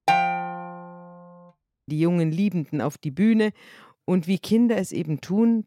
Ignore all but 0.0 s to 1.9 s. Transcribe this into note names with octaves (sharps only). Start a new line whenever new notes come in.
F3 G5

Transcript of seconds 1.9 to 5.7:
die jungen Liebenden auf die Bühne, und wie Kinder es eben tun,